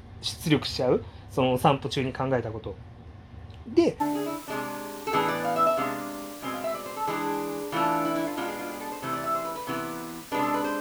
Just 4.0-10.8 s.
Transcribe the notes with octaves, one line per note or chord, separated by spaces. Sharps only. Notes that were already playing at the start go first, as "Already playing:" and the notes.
Already playing: D3 A3 D4
G#4
E4
C3 G#3 D4
A4
A2 E3 B3 D4 G#4
D5
F5
E5
E5
C3 G#3 D4 F5
B2 G#3 C4 G#5
F5
E5
D5
C5
A4
E3 G#3 D4 G#4
E3 A3 D4 F4
E4
E4
F4
B2 G#3 B3 D4 F4
G#4
F4
G#4
A4
C5
C3 E3 A3 C5
D5
E5
C5
B4
B4
C3 E3 B3
C3 G#3 D4 B4
A4
B4
C5